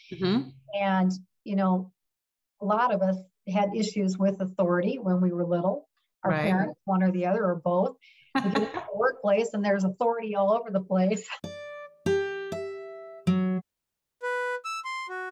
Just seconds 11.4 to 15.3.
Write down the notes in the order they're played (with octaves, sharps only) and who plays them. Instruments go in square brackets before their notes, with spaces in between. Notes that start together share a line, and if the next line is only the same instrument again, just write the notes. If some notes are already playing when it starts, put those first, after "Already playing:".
[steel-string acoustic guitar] D5
G4
E5
F#3
[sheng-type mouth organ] B4
E6
C6
F#4